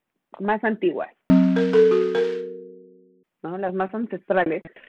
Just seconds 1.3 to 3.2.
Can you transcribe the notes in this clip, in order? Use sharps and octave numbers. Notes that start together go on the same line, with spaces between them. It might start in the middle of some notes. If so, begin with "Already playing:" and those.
Already playing: F#3 C4
A#4
A4
F#4
A#4